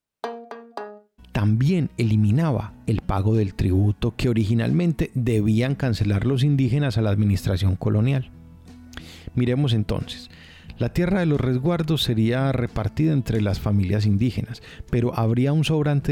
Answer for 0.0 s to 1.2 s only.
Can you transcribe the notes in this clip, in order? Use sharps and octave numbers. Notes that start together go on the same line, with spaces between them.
A#3
A#3
G#3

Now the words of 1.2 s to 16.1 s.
también eliminaba el pago del tributo que originalmente debían cancelar los indígenas a la administración colonial. Miremos entonces, la tierra de los resguardos sería repartida entre las familias indígenas, pero habría un sobrante